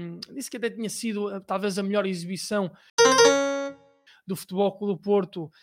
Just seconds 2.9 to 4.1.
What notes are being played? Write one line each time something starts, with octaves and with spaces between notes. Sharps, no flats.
A#4
C4
C5
A#4
C#4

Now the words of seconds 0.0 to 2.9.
disse que até tinha sido uh, talvez a melhor exibição